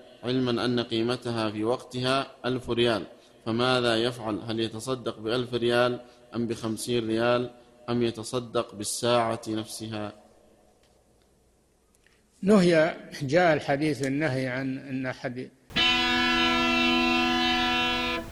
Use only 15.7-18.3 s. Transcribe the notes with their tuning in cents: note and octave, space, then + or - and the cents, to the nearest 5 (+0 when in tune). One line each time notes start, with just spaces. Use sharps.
B3 +0 E4 +35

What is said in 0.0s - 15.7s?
علما أن قيمتها في وقتها ألف ريال. فماذا يفعل؟ هل يتصدق بألف ريال أم بخمسين ريال؟ أم يتصدق بالساعة نفسها؟ نهي جاء الحديث النهي عن أن أحد